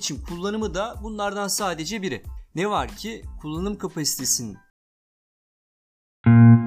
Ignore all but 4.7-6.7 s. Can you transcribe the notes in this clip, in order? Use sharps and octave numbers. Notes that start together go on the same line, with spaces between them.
A#2